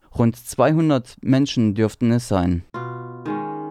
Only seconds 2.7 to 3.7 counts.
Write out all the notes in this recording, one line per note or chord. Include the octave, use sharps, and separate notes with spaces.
B2 F4
D#3 G#3 C#4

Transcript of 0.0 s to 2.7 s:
Rund 200 Menschen dürften es sein.